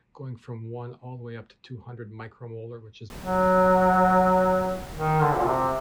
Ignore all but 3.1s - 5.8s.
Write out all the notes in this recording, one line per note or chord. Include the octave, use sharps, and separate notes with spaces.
F#3
D#3
D3
A#2
C3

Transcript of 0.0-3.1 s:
going from one all the way up to 200 micromolar, which is